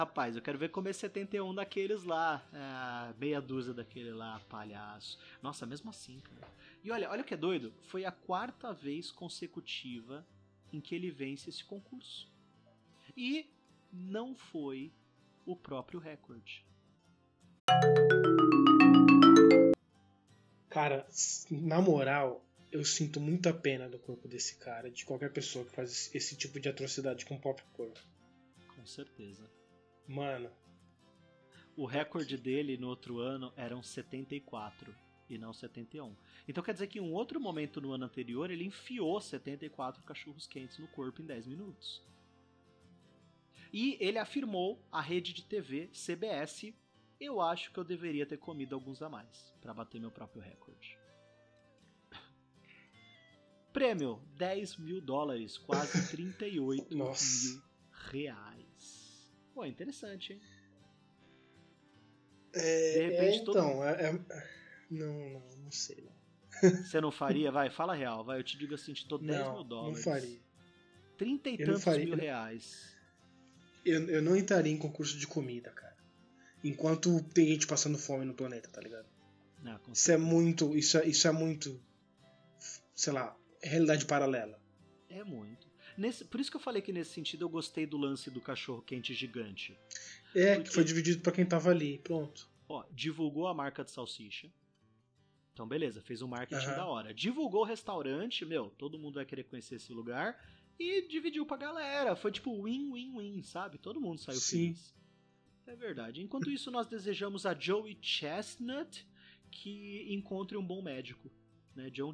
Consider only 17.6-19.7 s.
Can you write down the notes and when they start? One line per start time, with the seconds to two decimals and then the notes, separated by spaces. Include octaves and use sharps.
17.68 C3 E3 F#5
17.82 A4
17.96 A4
18.10 F#4
18.24 E4
18.39 D#4
18.52 C#4
18.67 D#4
18.80 C3 F#3 C#4
18.94 D#4
19.08 C#4
19.23 E4
19.36 A4
19.51 C5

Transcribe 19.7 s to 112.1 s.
Cara, na moral, eu sinto muita pena do corpo desse cara, de qualquer pessoa que faz esse tipo de atrocidade com o próprio corpo. Com certeza. Mano. O recorde dele no outro ano eram 74 e não 71. Então quer dizer que em um outro momento no ano anterior ele enfiou 74 cachorros quentes no corpo em 10 minutos. E ele afirmou à rede de TV CBS: Eu acho que eu deveria ter comido alguns a mais para bater meu próprio recorde. Prêmio: 10 mil dólares, quase 38 mil reais. Pô, interessante, hein? É, de repente, é, então, é, é, não, não, não sei. Não. Você não faria? Vai, fala real, vai. Eu te digo assim, te dou 10 não, mil dólares. Não faria. 30 e eu tantos faria, mil reais. Eu, eu não entraria em concurso de comida, cara. Enquanto tem gente passando fome no planeta, tá ligado? Não, isso é muito. Isso é, isso é muito. Sei lá, realidade paralela. É muito. Nesse, por isso que eu falei que nesse sentido eu gostei do lance do cachorro quente gigante. É, Porque, que foi dividido para quem tava ali, pronto. Ó, divulgou a marca de salsicha. Então, beleza, fez um marketing uhum. da hora. Divulgou o restaurante, meu, todo mundo vai querer conhecer esse lugar. E dividiu pra galera. Foi tipo win-win-win, sabe? Todo mundo saiu Sim. feliz. É verdade. Enquanto isso, nós desejamos a Joey Chestnut que encontre um bom médico né? John